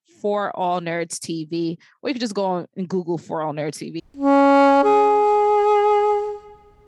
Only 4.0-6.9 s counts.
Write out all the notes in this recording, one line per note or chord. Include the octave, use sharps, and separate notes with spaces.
C#4
G#4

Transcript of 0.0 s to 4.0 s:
for all nerds TV, or you can just go and Google for all nerds TV